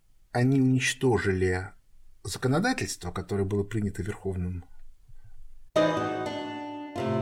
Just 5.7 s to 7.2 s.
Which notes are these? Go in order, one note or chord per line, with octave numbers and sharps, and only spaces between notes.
E3 D#4 G#4 C5 D5 D#5
F#4
D4
A2 C3 F4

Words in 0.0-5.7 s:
они уничтожили законодательство, которое было принято Верховным